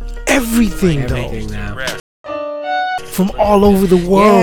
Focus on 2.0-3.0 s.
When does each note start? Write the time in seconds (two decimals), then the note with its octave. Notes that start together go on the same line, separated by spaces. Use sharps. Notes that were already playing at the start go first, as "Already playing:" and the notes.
2.24 D4 D5 D#5
2.64 F#5